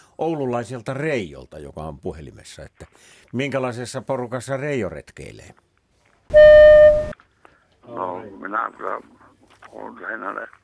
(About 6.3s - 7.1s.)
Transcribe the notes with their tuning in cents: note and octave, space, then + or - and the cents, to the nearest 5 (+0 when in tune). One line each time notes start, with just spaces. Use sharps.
D#5 -45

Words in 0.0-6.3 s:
oululaiselta Reijolta, joka on puhelimessa, että minkälaisessa porukassa Reijo retkeilee?